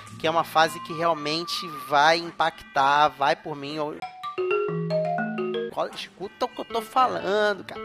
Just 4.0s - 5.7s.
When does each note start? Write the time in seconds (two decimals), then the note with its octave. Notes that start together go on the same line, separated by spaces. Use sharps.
4.02 F#5
4.23 D6
4.38 F#4
4.51 G#4
4.68 E3
4.90 D#5
5.05 F5
5.18 A3
5.38 F#4
5.54 A#4